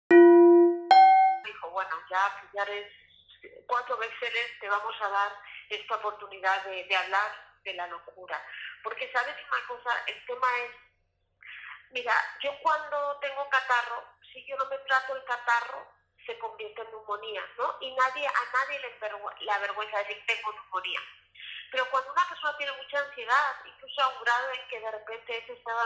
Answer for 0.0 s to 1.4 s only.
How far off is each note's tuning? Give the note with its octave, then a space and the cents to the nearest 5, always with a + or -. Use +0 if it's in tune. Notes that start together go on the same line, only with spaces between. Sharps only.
F4 -20
G5 -45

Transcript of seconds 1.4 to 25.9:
dijo, bueno, ya, ya eres cuatro veces te vamos a dar esta oportunidad de, de hablar la locura. Porque sabes una cosa, el tema es, mira, yo cuando tengo catarro, si yo no me trato el catarro, se convierte en neumonía, ¿no? Y nadie, a nadie le, le avergüenza decir tengo neumonía. Pero cuando una persona tiene mucha ansiedad, incluso a un grado en que de repente ese estado